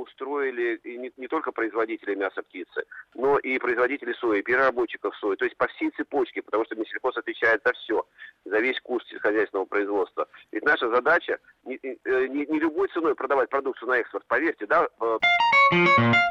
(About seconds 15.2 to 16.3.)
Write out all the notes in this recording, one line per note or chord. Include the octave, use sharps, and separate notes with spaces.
F5
A#5
C#5
F3
C#5
A#2
F5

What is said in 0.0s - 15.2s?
устроили не, не только производителей мяса птицы, но и производителей сои, переработчиков сои, то есть по всей цепочке, потому что Минсельхоз отвечает за все, за весь курс сельскохозяйственного производства. Ведь наша задача не, э, не, не любой ценой продавать продукцию на экспорт. Поверьте, да, э,